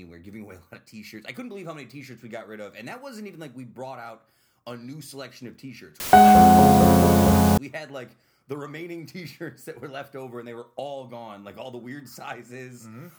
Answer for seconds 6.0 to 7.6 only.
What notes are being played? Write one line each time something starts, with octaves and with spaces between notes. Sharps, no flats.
G#3 F#5
F2
C#3
F2
G#3
F2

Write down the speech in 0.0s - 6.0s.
And we are giving away a lot of T-shirts. I couldn't believe how many T-shirts we got rid of, and that wasn't even like we brought out a new selection of T-shirts.